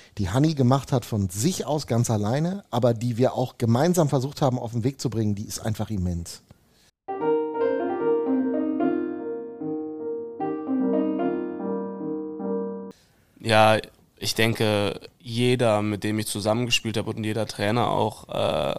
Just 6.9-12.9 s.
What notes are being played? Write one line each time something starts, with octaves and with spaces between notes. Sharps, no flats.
G4
D#3 A#4
A#4
A#3 C5
F4
G4
D#3 A#4
C4
A#3
D#4
D#3 F4
A#3
D#3
A#3
D#3 G4
C4
G3 A#3
D#4
D#3 F4
G3 A#3
D#3
G3 A#3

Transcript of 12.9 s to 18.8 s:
Ja, ich denke, jeder, mit dem ich zusammengespielt habe und jeder Trainer auch, äh,